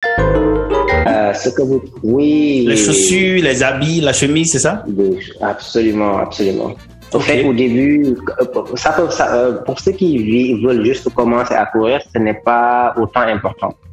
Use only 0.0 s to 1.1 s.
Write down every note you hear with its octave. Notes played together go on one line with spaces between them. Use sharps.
A#4 F5 A6
G#1 B4 C5 C6
D#4 A4
A#4
G4 G#4 A#4 C#5 B5
D#2 A#4 B4 G5 A#6 C7